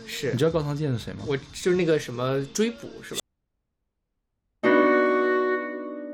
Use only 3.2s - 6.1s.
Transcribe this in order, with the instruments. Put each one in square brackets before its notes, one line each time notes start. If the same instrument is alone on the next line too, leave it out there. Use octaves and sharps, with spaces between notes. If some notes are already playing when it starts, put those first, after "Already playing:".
[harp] B3 D4 D#4 [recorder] F#4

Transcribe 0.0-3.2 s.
是你知道高仓健是谁吗？我就是那个什么追捕是吧？